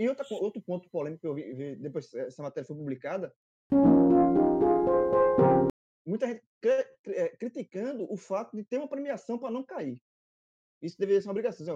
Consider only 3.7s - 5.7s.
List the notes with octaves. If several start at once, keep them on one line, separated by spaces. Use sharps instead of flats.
C#4
F3 A#3 C#4 D#4
C#4 F4
D#4 G4
F4 G#4
G#4 C5
G#4 C5
C#3 F3 C4 G4 A#4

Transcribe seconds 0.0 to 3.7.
E outra, outro ponto polêmico que eu vi, vi depois que essa matéria foi publicada,